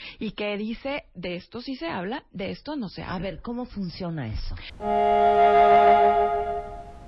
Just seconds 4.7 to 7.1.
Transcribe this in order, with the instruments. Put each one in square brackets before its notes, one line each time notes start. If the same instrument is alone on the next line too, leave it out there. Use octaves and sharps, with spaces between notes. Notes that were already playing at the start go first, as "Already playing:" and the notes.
[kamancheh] G#3 F5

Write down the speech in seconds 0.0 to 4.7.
y que dice de esto sí se habla, de esto no se habla. A ver, ¿cómo funciona eso?